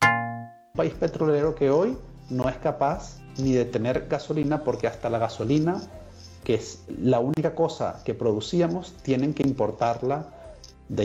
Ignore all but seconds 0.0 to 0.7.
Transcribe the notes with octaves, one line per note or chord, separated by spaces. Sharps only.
A#2 F4